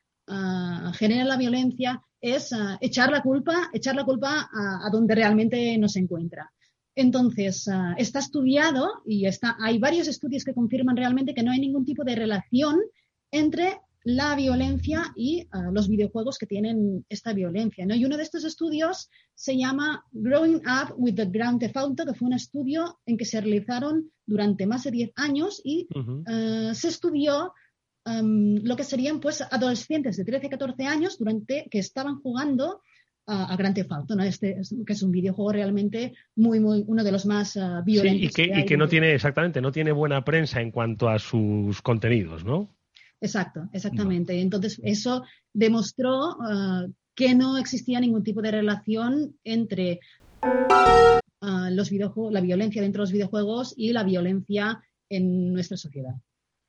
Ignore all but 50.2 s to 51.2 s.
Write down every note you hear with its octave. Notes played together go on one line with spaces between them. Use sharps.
B3 C4 A5
G4 F#5 A5 B5 E6 F6
D#1 A#4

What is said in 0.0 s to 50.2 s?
ah, genera la violencia es echar la culpa, echar la culpa a, a donde realmente no se encuentra. Entonces, está estudiado y está, hay varios estudios que confirman realmente que no hay ningún tipo de relación entre la violencia y ah, los videojuegos que tienen esta violencia. ¿no? Y uno de estos estudios se llama Growing Up with the Grand Theft Auto, que fue un estudio en que se realizaron durante más de 10 años y eh, se estudió lo que serían pues adolescentes de 13 a 14 años durante que estaban jugando a, Grand Theft Auto, ¿no? Este, que es un videojuego realmente muy, muy, uno de los más uh, violentos. Sí, y que, que y que no tiene, exactamente, no tiene buena prensa en cuanto a sus contenidos, ¿no? Exacto, exactamente. Entonces, eso demostró uh, que no existía ningún tipo de relación entre